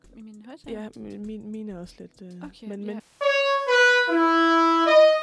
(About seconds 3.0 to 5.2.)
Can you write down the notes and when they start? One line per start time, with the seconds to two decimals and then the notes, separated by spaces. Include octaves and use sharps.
3.21 C#5
3.68 B4
4.09 E4
4.86 D#5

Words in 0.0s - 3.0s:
i min højtaler? Ja, min, min, er også lidt... Uh, Okay, men, men ja.